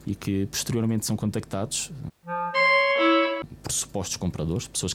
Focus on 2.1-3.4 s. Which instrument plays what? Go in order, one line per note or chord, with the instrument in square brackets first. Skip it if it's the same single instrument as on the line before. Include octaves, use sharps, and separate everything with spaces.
[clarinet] F3
[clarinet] C#5 [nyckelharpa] C6
[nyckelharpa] E4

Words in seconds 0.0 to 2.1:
e que posteriormente são contactados